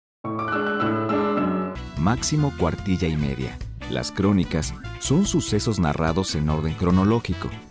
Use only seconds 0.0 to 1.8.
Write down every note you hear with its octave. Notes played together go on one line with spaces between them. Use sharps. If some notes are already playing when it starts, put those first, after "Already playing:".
A2 C#6
D6
F#6
G#3 D4 E6
F#6
A2 E6
G#3 D4 E6
F#2 E6